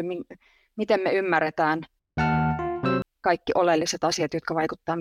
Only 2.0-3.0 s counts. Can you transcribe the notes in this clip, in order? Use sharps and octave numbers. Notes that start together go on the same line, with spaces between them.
D#2 F#5 A5 F6
F4
C3 F#3 C5 E6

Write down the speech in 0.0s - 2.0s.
mi, miten me ymmärretään